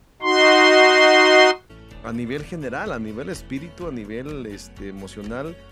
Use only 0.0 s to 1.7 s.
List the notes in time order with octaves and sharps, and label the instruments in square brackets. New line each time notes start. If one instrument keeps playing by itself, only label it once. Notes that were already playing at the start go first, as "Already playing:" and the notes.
[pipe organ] D#4 F#4 C6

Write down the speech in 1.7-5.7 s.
a nivel general, a nivel espíritu, a nivel este, emocional.